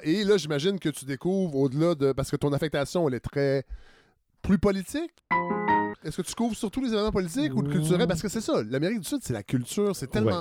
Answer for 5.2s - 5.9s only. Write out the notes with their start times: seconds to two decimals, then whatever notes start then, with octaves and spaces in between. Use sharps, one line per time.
5.31 F3 B5 B6
5.50 G#3
5.68 G#2 A#5 A#6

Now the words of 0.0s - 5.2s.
Et là, j'imagine que tu découvres au-delà de. Parce que ton affectation, elle est très. Plus politique?